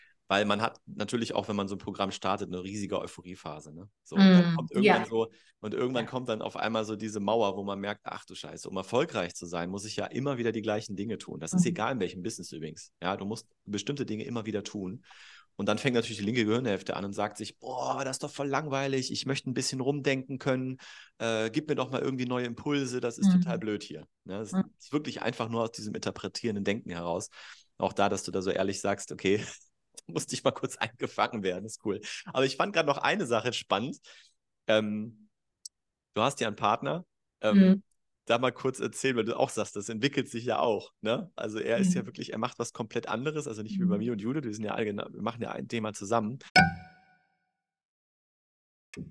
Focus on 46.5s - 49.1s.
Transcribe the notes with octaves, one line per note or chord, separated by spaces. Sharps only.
F#5 G5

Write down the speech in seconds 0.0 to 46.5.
weil man hat natürlich auch, wenn man so ein Programm startet, eine riesige Euphoriephase. Ne? So, und dann mm, kommt irgendwann ja. so, und irgendwann ja. kommt dann auf einmal so diese Mauer, wo man merkt, ach du Scheiße, um erfolgreich zu sein, muss ich ja immer wieder die gleichen Dinge tun. Das mhm. ist egal in welchem Business übrigens. Ja, du musst bestimmte Dinge immer wieder tun. Und dann fängt natürlich die linke Gehirnhälfte an und sagt sich, boah, das ist doch voll langweilig, ich möchte ein bisschen rumdenken können, äh, gib mir doch mal irgendwie neue Impulse, das ist mhm. total blöd hier. Ja, das mhm. ist wirklich einfach nur aus diesem interpretierenden Denken heraus. Auch da, dass du da so ehrlich sagst, okay, musste ich mal kurz eingefangen werden, ist cool. Aber ich fand gerade noch eine Sache spannend. Ähm, du hast ja einen Partner. Ähm, mhm. Da mal kurz erzählen, weil du auch sagst, das entwickelt sich ja auch. Ne? Also er mhm. ist ja mhm. wirklich, er macht was komplett anderes, also nicht wie bei mhm. mir und Jude, wir sind ja alle, wir machen ja ein Thema zusammen.